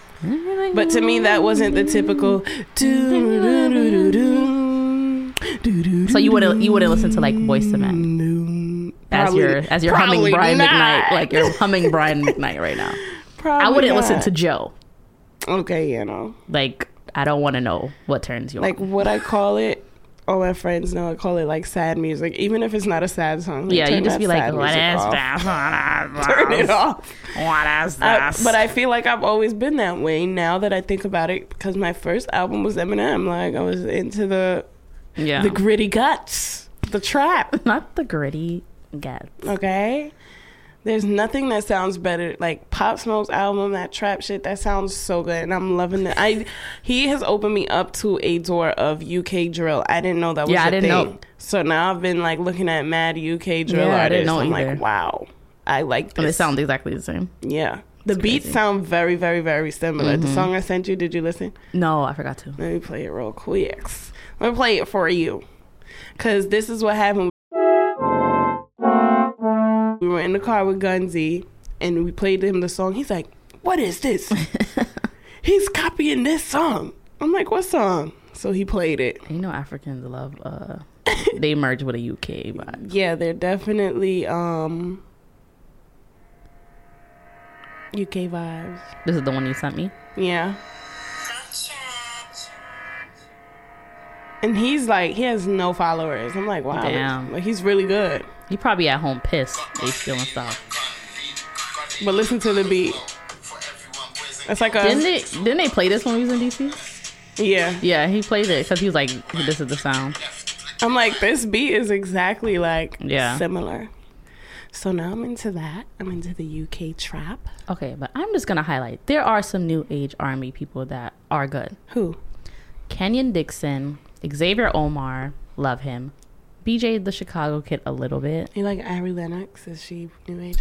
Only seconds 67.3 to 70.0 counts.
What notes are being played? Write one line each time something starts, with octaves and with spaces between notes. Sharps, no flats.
E4 F#4 G#4 E5
F#1 D3 G#3 B3 A4 C5
A3 A#3 C4 F#4
A3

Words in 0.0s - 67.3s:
But to me, that wasn't the typical. So you wouldn't you wouldn't listen to like Boyz II Men as Probably- your as your humming Brian not. McKnight, like you're humming Brian McKnight right now. Probably I wouldn't not. listen to Joe. Okay, you know, Like I don't want to know what turns you like on. Like what I call it. All my friends know I call it like sad music, even if it's not a sad song. like, Yeah, you just be like, sad what music is off. that? What is Turn it off. What is I- this? but I feel like I've always been that way. Now that I think about it, because my first album was Eminem. Like I was into the yeah. the gritty guts, the trap. Not the gritty guts. Okay. There's nothing that sounds better like Pop Smoke's album, that trap shit. That sounds so good, and I'm loving it. I he has opened me up to a door of UK drill. I didn't know that was Yeah, I didn't thing. know. So now I've been like looking at mad UK drill Yeah, I artists. didn't know I'm either. like, wow, I like this. And they sound exactly the same. yeah. The It's beats crazy. sound very, very, very similar. The Mhm. song I sent you, did you listen? No, I forgot to. Let me play it real quick. Let me play it for you. Cause this is what happened.